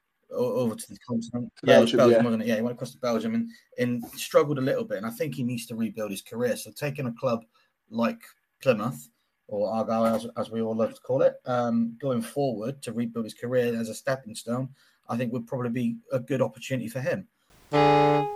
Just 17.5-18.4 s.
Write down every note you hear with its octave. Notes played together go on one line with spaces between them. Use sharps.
D3 G#4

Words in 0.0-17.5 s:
over to the continent. Yeah, Belgium, Belgium yeah. wasn't it? Yeah, he went across to Belgium and, and struggled a little bit. And I think he needs to rebuild his career. So taking a club like Plymouth or Argyle, as, as we all love to call it, um, going forward to rebuild his career as a stepping stone, I think would probably be a good opportunity for him.